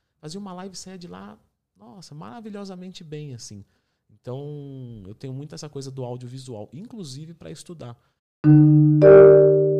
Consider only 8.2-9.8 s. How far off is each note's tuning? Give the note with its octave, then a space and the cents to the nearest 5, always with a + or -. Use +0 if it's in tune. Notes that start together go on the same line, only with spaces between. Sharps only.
D3 +20 D#4 -35
G4 +0 A#4 -15 D5 +0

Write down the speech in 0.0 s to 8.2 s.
Fazia uma live e saia de lá, nossa, maravilhosamente bem, assim. Então, eu tenho muito essa coisa do audiovisual, inclusive para estudar.